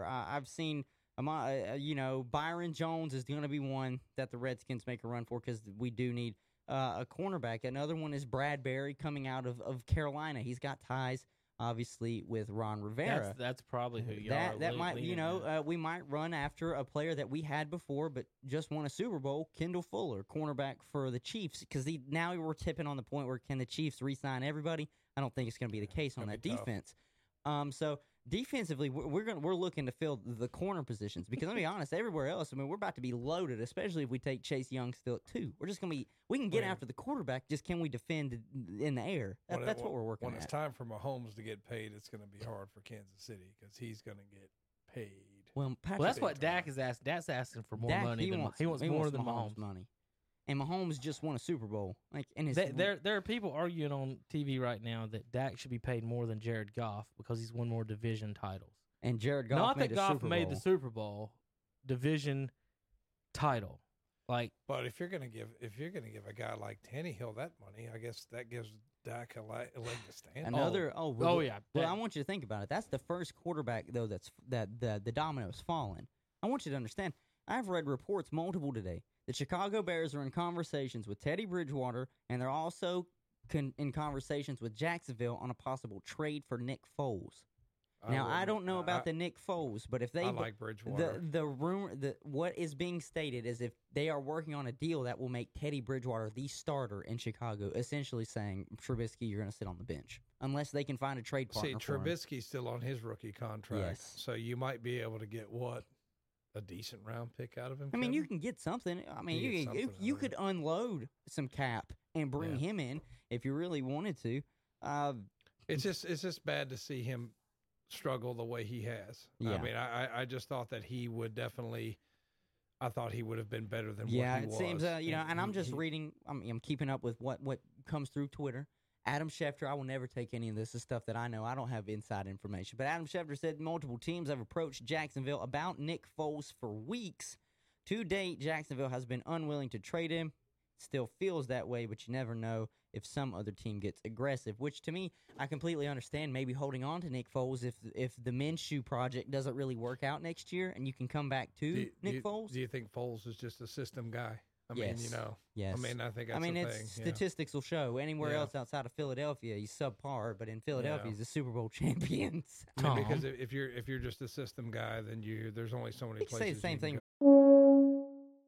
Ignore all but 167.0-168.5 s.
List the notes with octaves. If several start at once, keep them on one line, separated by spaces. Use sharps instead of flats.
C#4